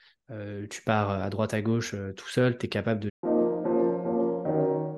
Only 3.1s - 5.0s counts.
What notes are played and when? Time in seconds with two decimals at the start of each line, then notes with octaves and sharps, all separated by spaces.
3.23 F3 A#3 D#4
3.64 F3 A#3 C#4
4.05 F3 A#3 C#4
4.45 D#3 F#3 C#4